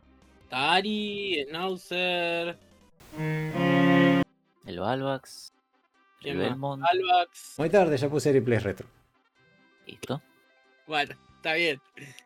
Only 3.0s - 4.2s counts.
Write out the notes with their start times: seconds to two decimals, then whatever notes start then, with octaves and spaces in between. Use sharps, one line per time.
3.15 D#3
3.54 C#3 F3